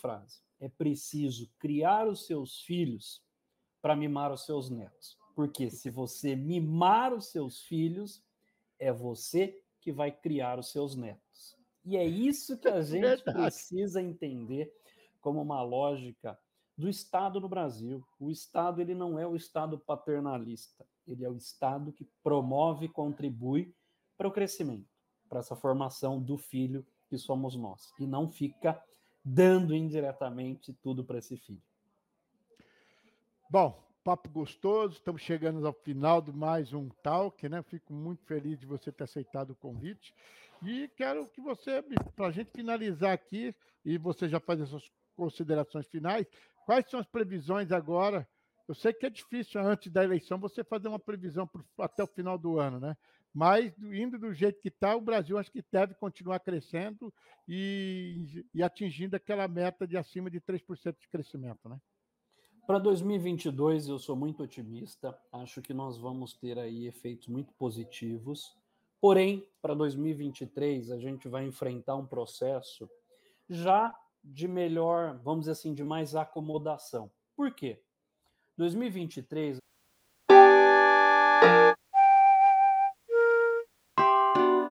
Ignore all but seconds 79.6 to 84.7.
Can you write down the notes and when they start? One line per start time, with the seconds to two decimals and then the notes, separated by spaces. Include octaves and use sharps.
80.29 B3 D4 G4 D5 G#5
81.42 F3 A3 A#4
81.94 G5
83.10 A#4
83.98 G4 E5 C6
84.35 B3 D4 F#4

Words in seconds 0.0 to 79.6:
frase: É preciso criar os seus filhos para mimar os seus netos. Porque se você mimar os seus filhos, é você que vai criar os seus netos. E é isso que a gente Verdade. precisa entender como uma lógica do Estado no Brasil. O Estado ele não é o Estado paternalista ele é o Estado que promove e contribui para o crescimento, para essa formação do filho que somos nós, e não fica dando indiretamente tudo para esse filho. Bom, papo gostoso, estamos chegando ao final de mais um talk, né? Fico muito feliz de você ter aceitado o convite e quero que você, para a gente finalizar aqui, e você já faz as suas considerações finais, quais são as previsões agora eu sei que é difícil antes da eleição você fazer uma previsão pro, até o final do ano, né? Mas indo do jeito que está, o Brasil acho que deve continuar crescendo e, e atingindo aquela meta de acima de 3% de crescimento, né? Para 2022 eu sou muito otimista, acho que nós vamos ter aí efeitos muito positivos. Porém, para 2023 a gente vai enfrentar um processo já de melhor, vamos dizer assim, de mais acomodação. Por quê? 2023